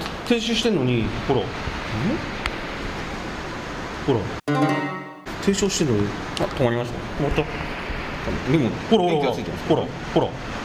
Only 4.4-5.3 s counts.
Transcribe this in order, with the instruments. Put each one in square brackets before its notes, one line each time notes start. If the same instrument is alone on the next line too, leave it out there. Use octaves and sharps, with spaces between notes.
[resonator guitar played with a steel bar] D3
C4
D#3
F#3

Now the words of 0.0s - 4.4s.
停止してんのに。ほら。ほら。